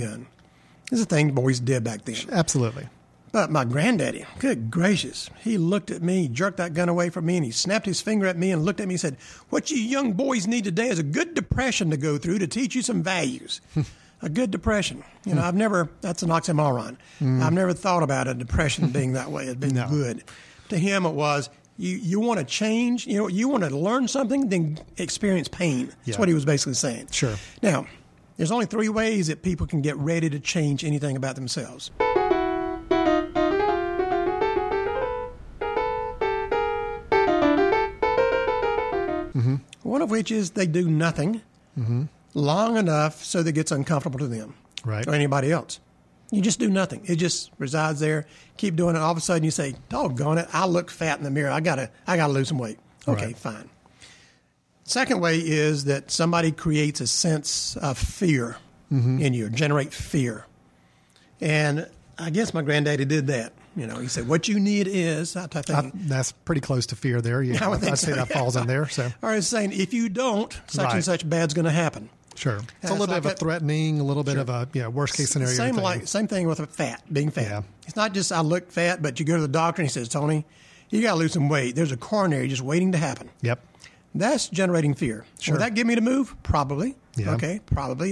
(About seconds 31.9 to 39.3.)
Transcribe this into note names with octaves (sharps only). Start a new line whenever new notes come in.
A4 B4
F#4 G#4
E4 F#4
E4 F#4
D#4 F4
D#4 F4
G4
G#4
F4 G4
F#4
F4 G4
F#4 G#4
G4 A4
F#4 G#4
G4 A4
G#4 A#4
C5
A4 B4
G#4 A#4
A4 B4
G4 A4
G#4 A#4
G4 A4
D#4 F4
D4 E4
F4 G4
G4 A4
A4 B4
A#4 C5
A#4 C5
A4 B4
G#4 A#4
A4 B4
F4 G4
D#4 F4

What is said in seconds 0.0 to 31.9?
gun. This is a thing boys did back then. Absolutely. But my granddaddy, good gracious, he looked at me, jerked that gun away from me, and he snapped his finger at me and looked at me and said, What you young boys need today is a good depression to go through to teach you some values. a good depression. You know, I've never, that's an oxymoron. Mm. I've never thought about a depression being that way, as being No. good. To him, it was, you, you want to change, you know, you want to learn something, then experience pain. That's what he was basically saying. Sure. Now, there's only three ways that people can get ready to change anything about themselves.